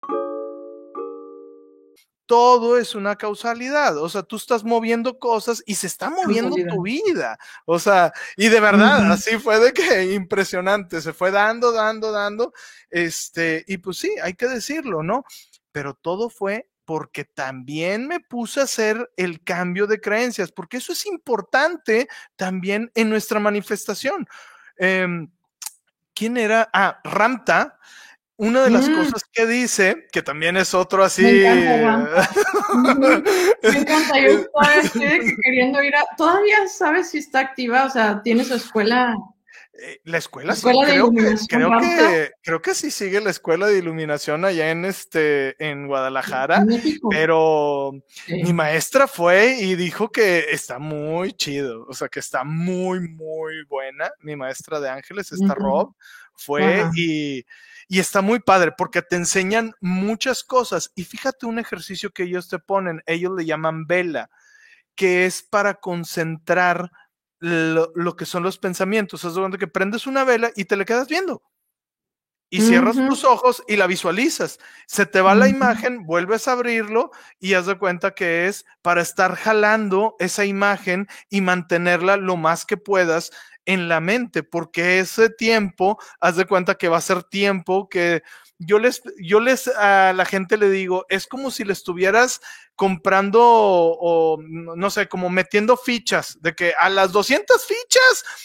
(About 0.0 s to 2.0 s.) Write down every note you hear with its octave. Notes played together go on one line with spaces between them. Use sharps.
C#6
D4 F4 A4 C#5 D6
D4 G4 A#4 D6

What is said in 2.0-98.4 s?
todo es una causalidad. O sea, tú estás moviendo cosas y se está moviendo tu vida. O sea, y de verdad, así fue de que impresionante. Se fue dando, dando, dando. Este, y pues sí, hay que decirlo, ¿no? Pero todo fue porque también me puse a hacer el cambio de creencias, porque eso es importante también en nuestra manifestación. Em, ¿Quién era? Ah, Ramta. Una de las mm. cosas que dice, que también es otro así. Me encanta, Me encanta. Yo estoy queriendo ir a. Todavía sabes si está activa, o sea, tiene su escuela eh, la escuela, sí, creo, que, creo, que, creo que sí sigue la escuela de iluminación allá en este en Guadalajara, pero mi maestra fue y dijo que está muy chido, o sea que está muy muy buena. Mi maestra de ángeles, esta Rob, fue y, y está muy padre porque te enseñan muchas cosas. Y fíjate un ejercicio que ellos te ponen, ellos le llaman vela, que es para concentrar lo, que son los pensamientos. Es donde que prendes una vela y te le quedas viendo. Y cierras tus ojos y la visualizas. Se te va la imagen, vuelves a abrirlo y haz de cuenta que es para estar jalando esa imagen y mantenerla lo más que puedas en la mente, porque ese tiempo, haz de cuenta que va a ser tiempo que yo les, yo les, a la gente le digo, es como si le estuvieras comprando o, no sé, como metiendo fichas, de que a las 200 fichas